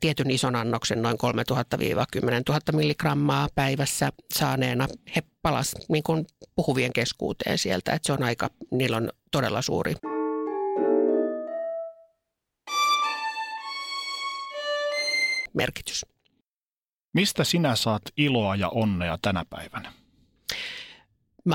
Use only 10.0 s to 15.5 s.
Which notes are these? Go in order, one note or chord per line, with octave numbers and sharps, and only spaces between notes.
D#4 A4 A5 C#6
G4 G#5
B3 D#4 E4 G4 A4 C#5
D#5
E5
D6
A5
C#6
D5
C7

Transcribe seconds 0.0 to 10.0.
tietyn ison annoksen, noin 3000-10 000 milligrammaa päivässä saaneena he palas niin puhuvien keskuuteen sieltä, että se on aika, niillä on todella suuri